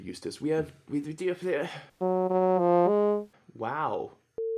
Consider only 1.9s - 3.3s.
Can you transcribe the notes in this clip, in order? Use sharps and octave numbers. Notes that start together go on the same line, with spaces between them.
F#3
F#3
F3
G#3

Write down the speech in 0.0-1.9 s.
Eustace. We have. We, we do have.